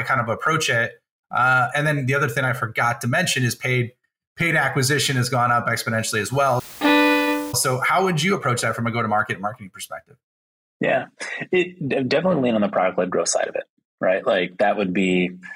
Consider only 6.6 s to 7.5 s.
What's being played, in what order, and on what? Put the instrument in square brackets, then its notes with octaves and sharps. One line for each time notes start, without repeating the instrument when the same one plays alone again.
[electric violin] D4 B4